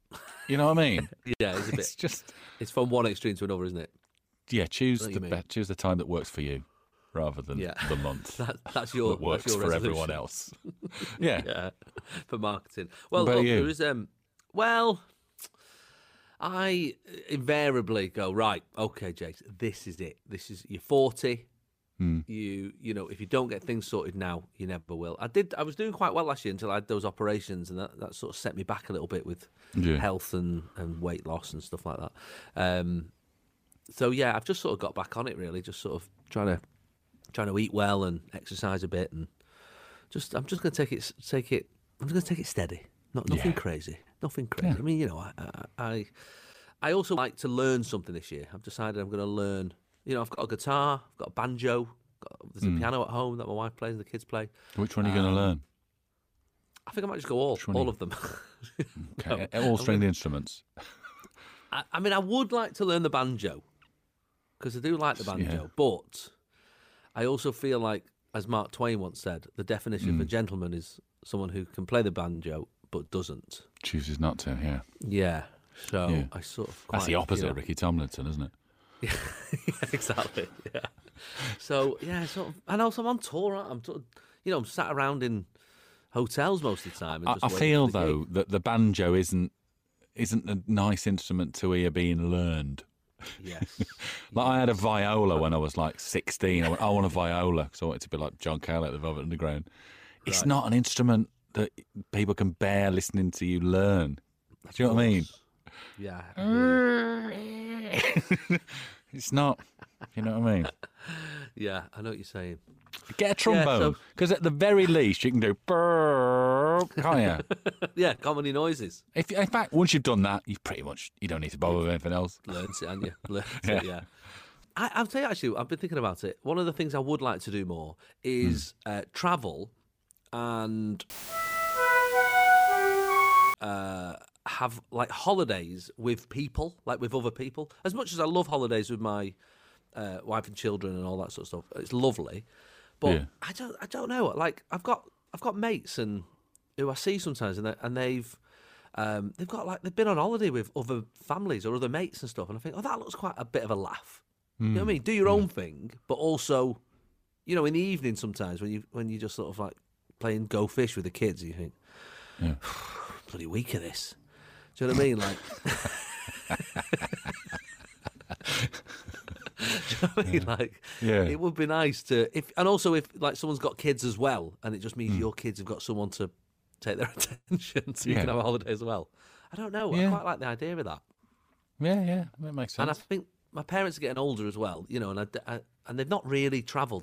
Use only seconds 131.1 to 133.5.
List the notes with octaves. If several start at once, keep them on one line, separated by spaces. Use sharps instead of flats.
E5
B4
F#5
G4
C#6